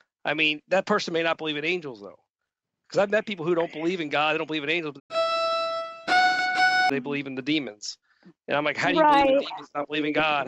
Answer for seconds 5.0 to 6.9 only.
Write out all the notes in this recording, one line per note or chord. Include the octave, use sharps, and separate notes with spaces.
E5
F#5
F#5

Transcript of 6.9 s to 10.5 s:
they believe in the demons. And I'm like, how do you believe in demons, not believe in God?